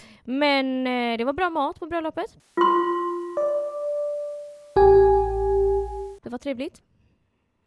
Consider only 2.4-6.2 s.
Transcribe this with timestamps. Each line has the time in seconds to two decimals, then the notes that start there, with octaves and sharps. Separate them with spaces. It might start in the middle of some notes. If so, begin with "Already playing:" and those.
2.57 F4 C6
3.37 D5
4.76 A1 G4 G#5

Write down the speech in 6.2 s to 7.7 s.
Det var trevligt.